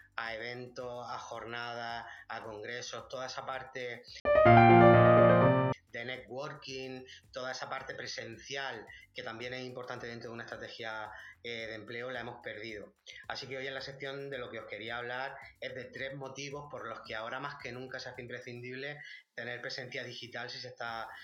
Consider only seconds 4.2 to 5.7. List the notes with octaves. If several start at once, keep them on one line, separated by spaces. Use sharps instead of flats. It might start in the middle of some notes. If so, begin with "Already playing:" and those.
D5
D#5
A#2 F5
G5
F3 F5
D5
A#2 D#5
D#5
F3 D5
C5
C3 D5